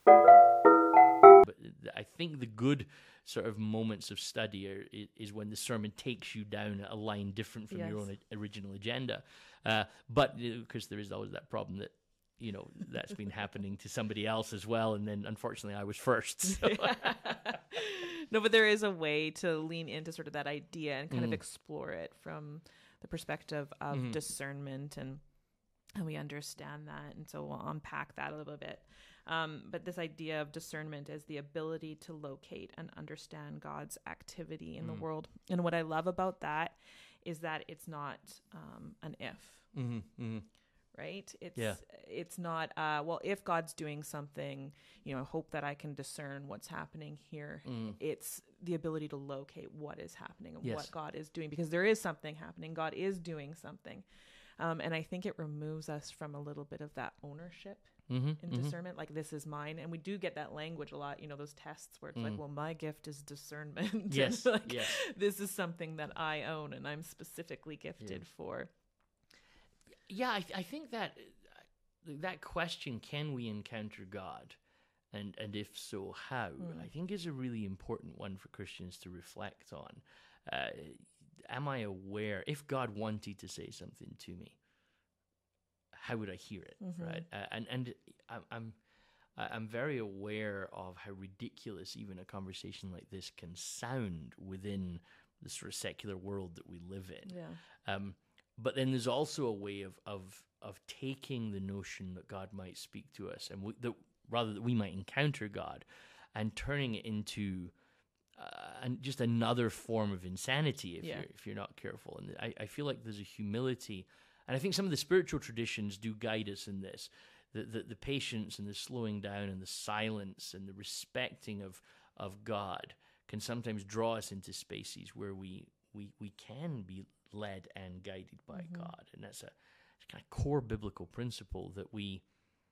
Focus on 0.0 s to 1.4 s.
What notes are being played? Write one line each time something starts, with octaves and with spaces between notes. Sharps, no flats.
F4 A4 D5 F#5
B4 F5
E4 G#4 B4 D#6
F#5 A5
F4 G4 F5 G5 E6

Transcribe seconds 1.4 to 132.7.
But I think the good sort of moments of study are, is when the sermon takes you down a line different from your own original agenda. Uh, but because there is always that problem that you know that's been happening to somebody else as well, and then unfortunately I was first. So. No, but there is a way to lean into sort of that idea and Mm. kind of explore it from the perspective of Mm-hmm. discernment and and we understand that and so we'll unpack that a little bit um, but this idea of discernment is the ability to locate and understand god's activity Mm. in the world and what i love about that is that it's not um, an if right? It's Yeah. it's not uh well if god's doing something you know I hope that i can discern what's happening here. It's the ability to locate what is happening and Yes. what god is doing because there is something happening. God is doing something. Um, and i think it removes us from a little bit of that ownership in discernment. Like this is mine. And we do get that language a lot you know those tests where it's like well my gift is discernment. Yes, like, yes. this is something that i own and i'm specifically gifted for Yeah, I, I think that that question, can we encounter God? And, and if so, how? I think is a really important one for Christians to reflect on. Uh, am I aware, if God wanted to say something to me, how would I hear it? Right? Uh, and and I'm, I'm I'm very aware of how ridiculous even a conversation like this can sound within the sort of secular world that we live in. Yeah. Um, but then there's also a way of of of taking the notion that God might speak to us, and we, that rather that we might encounter God, and turning it into uh, and just another form of insanity if Yeah. you're if you're not careful. And I, I feel like there's a humility, and I think some of the spiritual traditions do guide us in this. The, the the patience and the slowing down and the silence and the respecting of of God can sometimes draw us into spaces where we we we can be led and guided by mm-hmm. God, and that's a, it's kind of core biblical principle that we